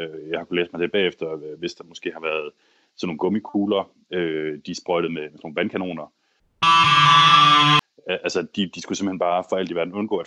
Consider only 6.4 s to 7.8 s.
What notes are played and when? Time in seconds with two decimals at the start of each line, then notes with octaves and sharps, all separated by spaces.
6.63 E3
6.84 D3
7.05 E3
7.26 D3